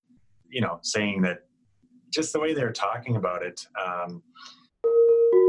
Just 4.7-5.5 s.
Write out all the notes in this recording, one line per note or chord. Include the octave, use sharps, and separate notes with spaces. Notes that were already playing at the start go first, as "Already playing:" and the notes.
A#4
A#4
F#4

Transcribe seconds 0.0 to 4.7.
you know saying that just the way they're talking about it um,